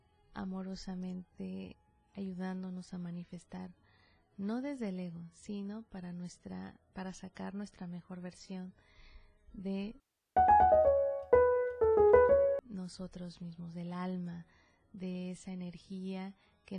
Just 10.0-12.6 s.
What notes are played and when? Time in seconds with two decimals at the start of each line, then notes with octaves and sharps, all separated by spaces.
10.37 F#5
10.48 G#5
10.60 F#5
10.72 D#5
10.85 C#5
11.33 B4
11.81 A4
11.97 G#4
12.13 B4
12.29 C#5